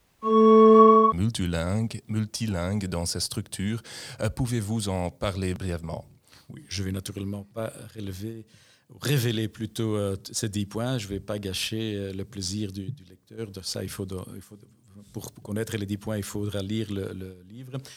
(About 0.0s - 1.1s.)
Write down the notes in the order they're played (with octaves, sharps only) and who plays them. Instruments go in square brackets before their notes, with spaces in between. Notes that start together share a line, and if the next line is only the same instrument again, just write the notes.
[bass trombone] A3 [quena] C#6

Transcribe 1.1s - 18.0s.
multilingue, multilingue dans ses structures. Euh, Pouvez-vous en parler brièvement? Oui, je vais naturellement pas révéler plutôt euh, ces 10 points. Je ne vais pas gâcher euh, le plaisir du, lecteur. De ça, il faut, pour connaître les 10 points, il faudra lire le, livre.